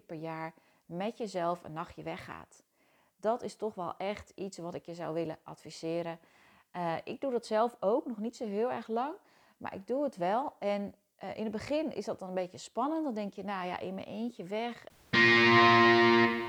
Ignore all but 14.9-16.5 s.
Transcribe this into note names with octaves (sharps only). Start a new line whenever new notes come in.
A#3 F4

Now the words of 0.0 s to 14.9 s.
per jaar met jezelf een nachtje weggaat. Dat is toch wel echt iets wat ik je zou willen adviseren. Uh, ik doe dat zelf ook, nog niet zo heel erg lang, maar ik doe het wel. En uh, in het begin is dat dan een beetje spannend. Dan denk je, nou ja, in mijn eentje weg.